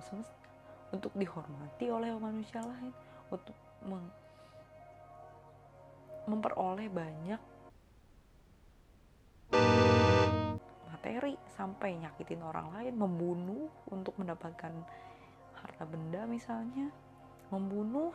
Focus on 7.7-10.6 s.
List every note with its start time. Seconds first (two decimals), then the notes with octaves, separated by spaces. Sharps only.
9.53 F#2 A2 A#3 D#4 G4 B4 A5